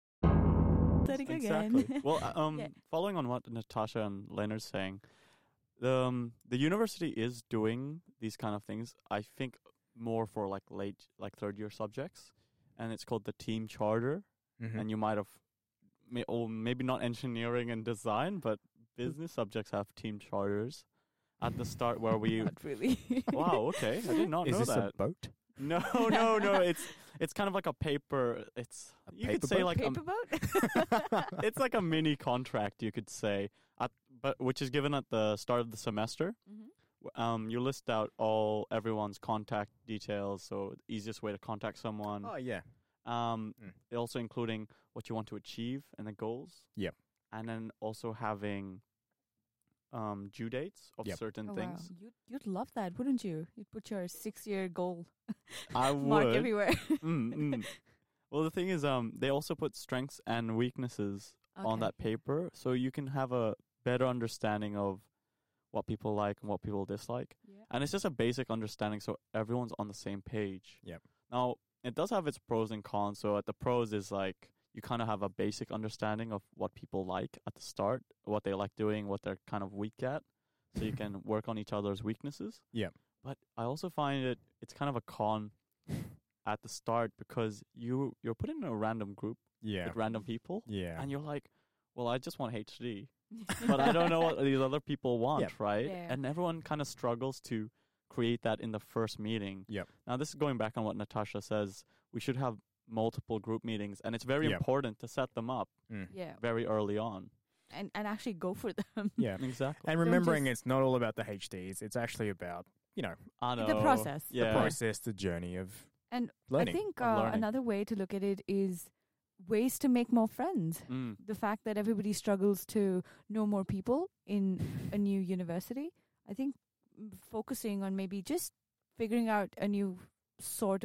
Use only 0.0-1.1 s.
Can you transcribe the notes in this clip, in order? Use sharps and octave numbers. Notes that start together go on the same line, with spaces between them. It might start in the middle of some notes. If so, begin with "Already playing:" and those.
G#1 E2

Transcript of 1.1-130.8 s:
setting exactly. again. well, uh, um, Yeah. following on what Natasha and Leonard's saying, the um, the university is doing these kind of things. I think more for like late, like third year subjects, and it's called the team charter. Mhm. And you might have, may, or maybe not engineering and design, but business subjects have team charters at the start where we. Not really. wow. Okay, I did not Is know this that. a boat? No, no, no. It's it's kind of like a paper. It's A you paper could say boat? like a, Paper boat. it's like a mini contract, you could say, at, but which is given at the start of the semester. Mhm. Um, you list out all everyone's contact details, so the easiest way to contact someone. oh yeah. Um, Mm. also including what you want to achieve and the goals. Yep. And then also having um due dates of Yep. certain Oh, wow. things. You'd you'd love that, wouldn't you? You'd put your six year goal I mark would. everywhere. Mm, mm. Well, the thing is, um, they also put strengths and weaknesses on Okay. that paper, so you can have a better understanding of what people like and what people dislike. Yeah. And it's just a basic understanding, so everyone's on the same page. Yep. Now, it does have its pros and cons. So, at the pros is like you kind of have a basic understanding of what people like at the start, what they like doing, what they're kind of weak at, so you can work on each other's weaknesses. Yep. But I also find it it's kind of a con at the start because you you're put in a random group Yeah. with random people, Yeah. and you're like, well, I just want HD but I don't know what these other people want, Yep. right? Yeah. And everyone kind of struggles to create that in the first meeting. Yep. Now, this is going back on what Natasha says. We should have multiple group meetings, and it's very Yep. important to set them up Mm. yeah. very early on. And and actually go for them. Yeah. Exactly. And remembering just- it's not all about the HDs. It's actually about, you know, I know. The process. The Yeah. the process, the journey of And learning. I think uh, learning. another way to look at it is ways to make more friends. Mm. The fact that everybody struggles to know more people in a new university, I think focusing on maybe just figuring out a new sort